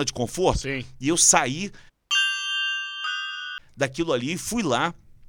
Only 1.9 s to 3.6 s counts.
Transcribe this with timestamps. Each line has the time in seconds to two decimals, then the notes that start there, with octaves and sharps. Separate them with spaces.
2.11 D6 G6 F7 G7
3.04 D#6 F#6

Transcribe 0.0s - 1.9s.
de conforto? Sim. E eu saí